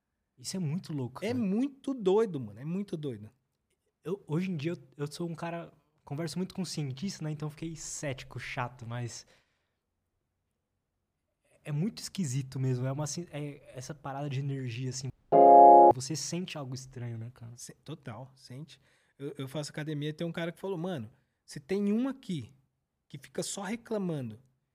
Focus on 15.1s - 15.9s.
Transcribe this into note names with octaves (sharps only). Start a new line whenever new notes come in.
F3 G#3 C#4 F4 F5